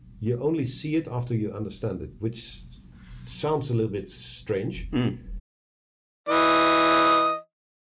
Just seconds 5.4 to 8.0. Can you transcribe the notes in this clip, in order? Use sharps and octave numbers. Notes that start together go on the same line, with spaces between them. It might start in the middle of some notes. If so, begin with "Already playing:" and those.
E3 D#5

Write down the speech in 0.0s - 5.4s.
You only see it after you understand it," which sounds a little bit strange, Mm.